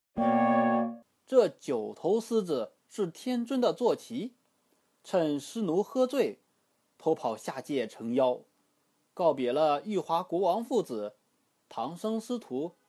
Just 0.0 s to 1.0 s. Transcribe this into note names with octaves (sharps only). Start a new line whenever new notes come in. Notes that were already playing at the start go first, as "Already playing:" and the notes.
B2 A#3 C#5 D5 G5